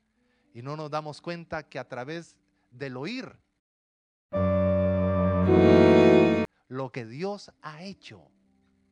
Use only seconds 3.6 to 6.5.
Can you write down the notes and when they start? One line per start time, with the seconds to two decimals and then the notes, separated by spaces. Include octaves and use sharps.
4.33 F#2 D5
5.47 E3 A3 A#3 D#4 F#4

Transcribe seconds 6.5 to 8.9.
lo que Dios ha hecho